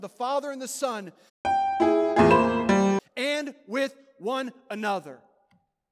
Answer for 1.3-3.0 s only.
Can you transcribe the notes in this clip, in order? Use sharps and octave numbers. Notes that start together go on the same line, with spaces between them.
G5
E4 G#4
E2 A2 F4 G#4
A#3 C5 B5 E7
G3